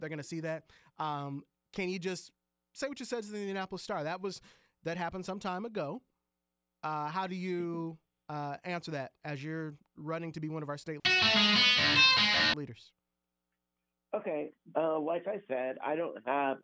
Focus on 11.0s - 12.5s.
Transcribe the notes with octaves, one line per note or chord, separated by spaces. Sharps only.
F#4
A3
G#3
B3
D2
C5
G#3
D#2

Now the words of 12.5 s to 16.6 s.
leaders? Okay, uh, like I said, I don't have